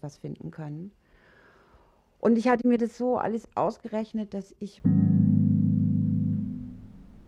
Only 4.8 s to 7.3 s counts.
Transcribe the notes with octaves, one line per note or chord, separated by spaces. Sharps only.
G#2 D#3 F#3 G#3 B3 C#4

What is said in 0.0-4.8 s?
was finden können. Und ich hatte mir das so alles ausgerechnet, dass ich